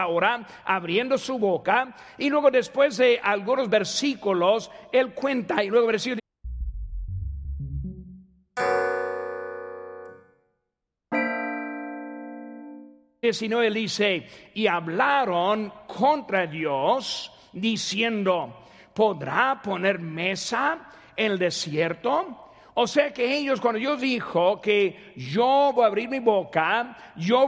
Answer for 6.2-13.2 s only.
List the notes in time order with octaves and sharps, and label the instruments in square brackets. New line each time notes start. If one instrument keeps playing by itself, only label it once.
[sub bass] A#1
F#1
G1
F1
F#2
C#2
C#2
C#3
C#2
F#3
[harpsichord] F#2 B3
[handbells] A#3 D4 C5 E5 B6 D7